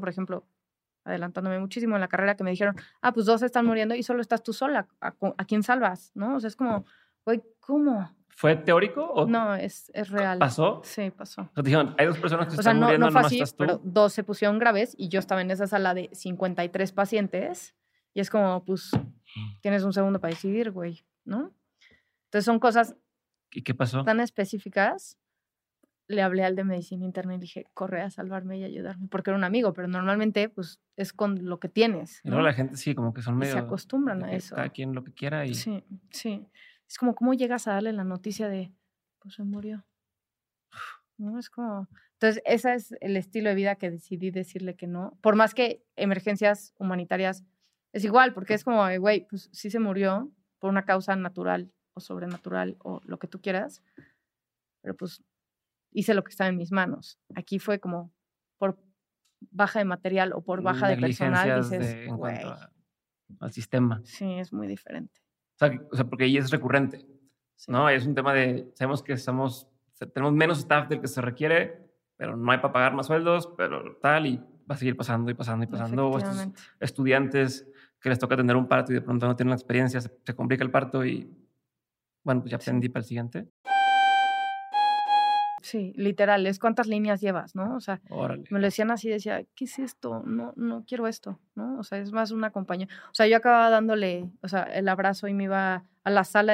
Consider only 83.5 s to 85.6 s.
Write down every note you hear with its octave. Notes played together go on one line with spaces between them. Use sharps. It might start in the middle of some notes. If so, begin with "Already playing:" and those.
G5
G#5
G#5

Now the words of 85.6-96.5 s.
Sí, literal, es cuántas líneas llevas, ¿no? O sea, me lo decían así, decía, ¿qué es esto? No, no quiero esto, ¿no? O sea, es más una compañía. O sea, yo acababa dándole, o sea, el abrazo y me iba a la sala